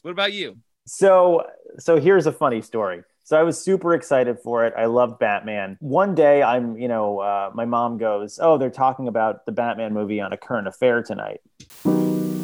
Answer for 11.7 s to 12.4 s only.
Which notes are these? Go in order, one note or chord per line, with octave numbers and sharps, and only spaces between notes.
D#3 F#3 B3 D#4 G4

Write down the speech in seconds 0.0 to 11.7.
What about you? So, so here's a funny story. So I was super excited for it. I love Batman. One day, I'm, you know, uh, my mom goes, "Oh, they're talking about the Batman movie on a current affair tonight,"